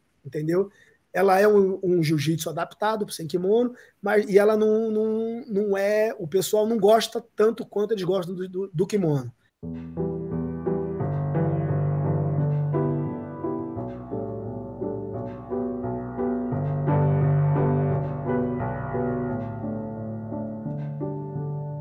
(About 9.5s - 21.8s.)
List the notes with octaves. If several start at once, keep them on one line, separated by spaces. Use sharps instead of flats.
E2
E3 G3
E2
E3 G3
G1
G2 E3
G1
G2 E3
D3
B3 E4 G4
D3
B3 E4 G4
B1
A2 G3 D4 A4
B1
A2 G3 D4 A4
B1
B2 B3 G4
B1
B2 B3 G4
G1
G2 D3 B3 G4
G1
G2 D3 B3 G4
B1
B2 B3 G4 B4
B1
B2 B3 G4 B4
A2
A3 D4
A2
A3 D4
D3
G3 D4
D3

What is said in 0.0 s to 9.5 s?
entendeu? Ela é um, um jiu-jitsu adaptado para sem kimono, mas e ela não, não, não é. O pessoal não gosta tanto quanto eles gostam do, do, do kimono,